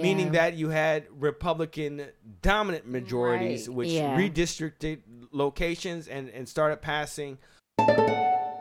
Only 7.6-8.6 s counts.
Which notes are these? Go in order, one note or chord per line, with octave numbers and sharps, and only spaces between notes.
A5
D5
A4
F#5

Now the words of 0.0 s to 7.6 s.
meaning that you had Republican dominant majorities, Right. which Yeah. redistricted locations and, and started passing